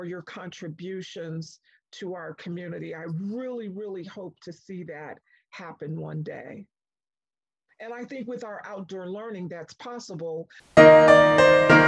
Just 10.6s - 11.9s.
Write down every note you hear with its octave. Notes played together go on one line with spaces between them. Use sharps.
D#3 A#3 D#4 D#5
D5
C5
D#3 A#3 A#4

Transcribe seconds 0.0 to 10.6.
your contributions to our community. I really, really hope to see that happen one day. And I think with our outdoor learning, that's possible